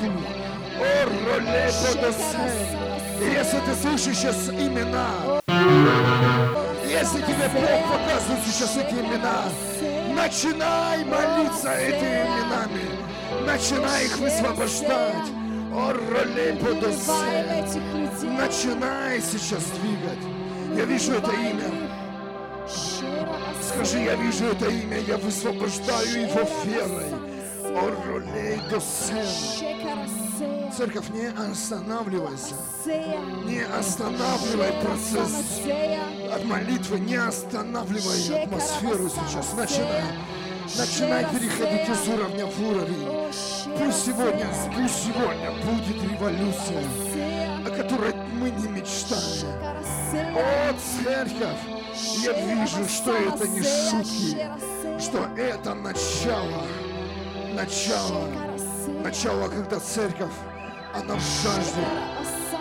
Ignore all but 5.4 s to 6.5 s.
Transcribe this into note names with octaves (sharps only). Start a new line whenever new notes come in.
F3
F#4
D3
B2 A#4
B2
B2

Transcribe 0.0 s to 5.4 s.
дух. О, роле Если ты слышишь сейчас имена,